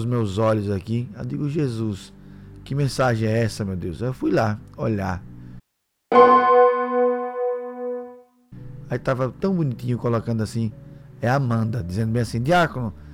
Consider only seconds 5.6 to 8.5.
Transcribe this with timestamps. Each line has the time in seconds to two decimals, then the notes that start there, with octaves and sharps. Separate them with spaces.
6.12 B3 F#5 C6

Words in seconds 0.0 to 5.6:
meus olhos aqui. Eu digo, Jesus, que mensagem é essa, meu Deus? Eu fui lá olhar